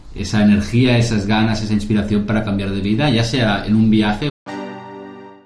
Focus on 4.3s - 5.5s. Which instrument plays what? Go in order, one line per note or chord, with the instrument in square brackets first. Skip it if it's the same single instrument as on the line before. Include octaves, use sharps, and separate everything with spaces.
[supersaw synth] G2 B2 D4 G4 A#5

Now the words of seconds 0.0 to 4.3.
esa energía, esas ganas, esa inspiración para cambiar de vida, ya sea en un viaje